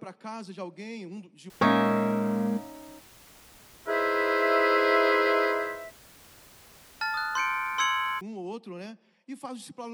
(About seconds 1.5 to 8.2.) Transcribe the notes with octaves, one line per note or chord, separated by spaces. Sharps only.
A#2 G#3 A#3 C#4 D#4 A#4 E5
D#4 E4 G#4 B4 C5 E5
A5 F6 A6
D#6 F#6
C6 G6 C#7 D7
C6 E6 G#6 C#7 F#7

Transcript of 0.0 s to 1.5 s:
para casa de alguém, um, de